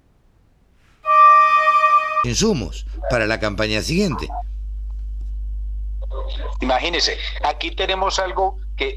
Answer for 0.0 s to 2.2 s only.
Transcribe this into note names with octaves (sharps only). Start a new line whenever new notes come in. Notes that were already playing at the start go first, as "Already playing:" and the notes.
D#5 D6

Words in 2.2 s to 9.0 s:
insumos para la campaña siguiente. Imagínese, aquí tenemos algo que,